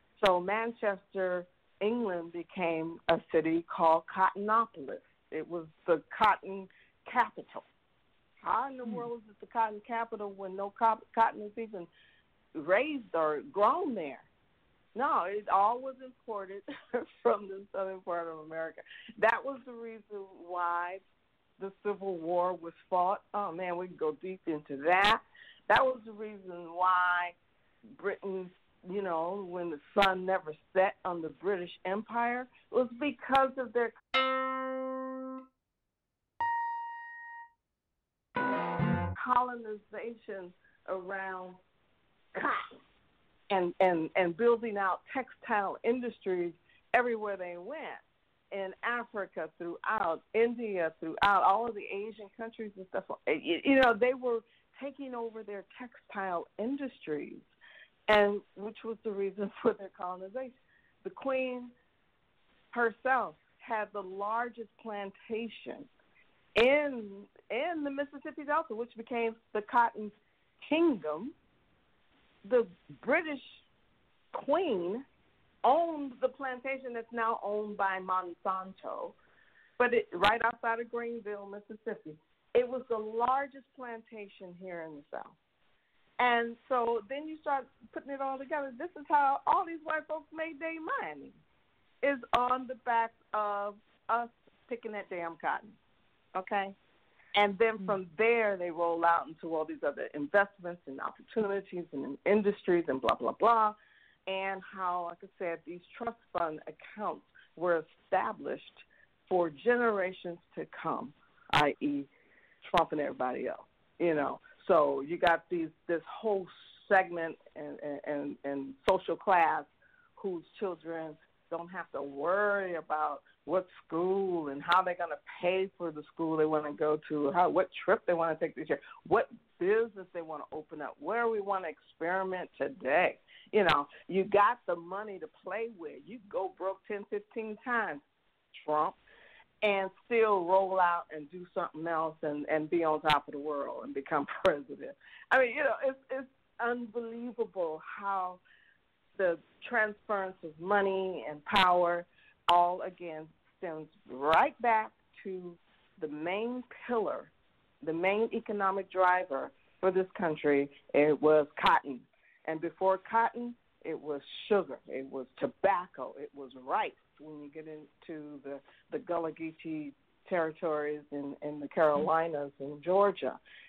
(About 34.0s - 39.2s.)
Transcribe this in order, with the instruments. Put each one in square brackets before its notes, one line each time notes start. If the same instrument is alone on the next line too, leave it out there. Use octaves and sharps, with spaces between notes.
[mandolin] C4
[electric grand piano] A#5
[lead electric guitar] C#2 C3 [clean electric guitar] B4
[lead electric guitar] F3 D#5
[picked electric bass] D3 F#3 A#3 [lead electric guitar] F3
[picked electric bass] F#2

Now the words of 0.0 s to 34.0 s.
So Manchester, England became a city called Cottonopolis. It was the cotton capital. How in the hmm. world is it the cotton capital when no cotton is even raised or grown there? No, it all was imported from the southern part of America. That was the reason why the Civil War was fought. Oh man, we can go deep into that. That was the reason why Britain, you know, when the sun never set on the British Empire, was because of their